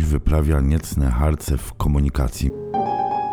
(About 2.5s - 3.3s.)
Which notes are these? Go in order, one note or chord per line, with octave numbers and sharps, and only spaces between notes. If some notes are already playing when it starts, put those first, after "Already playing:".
Already playing: F2 C#3 A3
A#1 A#2 G3 G5
G#5
G5
G#5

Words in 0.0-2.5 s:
wyprawia niecne harce w komunikacji